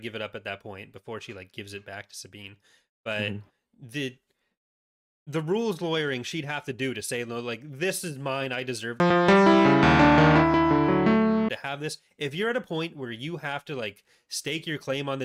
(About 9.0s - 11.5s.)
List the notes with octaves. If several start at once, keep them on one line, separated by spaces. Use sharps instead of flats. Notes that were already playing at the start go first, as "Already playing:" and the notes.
Already playing: F3
F3
G3
E4
C#3
D#2
D4
D#3
E4
E4
D3
F#3
A3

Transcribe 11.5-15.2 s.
to have this. If you're at a point where you have to like stake your claim on the